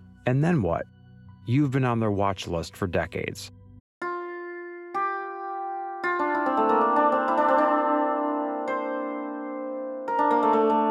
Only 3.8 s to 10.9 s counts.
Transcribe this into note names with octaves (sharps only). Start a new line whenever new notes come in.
F4
G4
F4
D4
E4
C4
A3
A#3
D4
D4
C4
E4
D4
C4
D4
C5
A#4
D4
A#3
A3
A3
A3